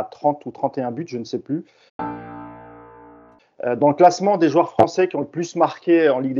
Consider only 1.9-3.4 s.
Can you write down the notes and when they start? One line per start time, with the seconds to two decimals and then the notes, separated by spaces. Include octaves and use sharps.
1.99 A#1 D4 G5 A5 E6